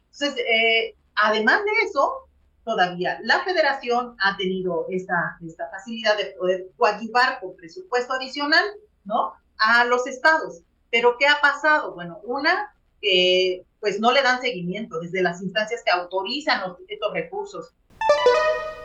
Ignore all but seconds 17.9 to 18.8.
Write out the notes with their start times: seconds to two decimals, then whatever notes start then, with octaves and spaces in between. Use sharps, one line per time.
18.01 A5
18.09 D5
18.18 B5
18.26 B4
18.34 D#5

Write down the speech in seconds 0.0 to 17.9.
Entonces, eh, además de eso, todavía la federación ha tenido esta, esta facilidad de poder coadyuvar con presupuesto adicional, ¿no? A los estados. Pero, ¿qué ha pasado? Bueno, una, que pues no le dan seguimiento desde las instancias que autorizan estos recursos.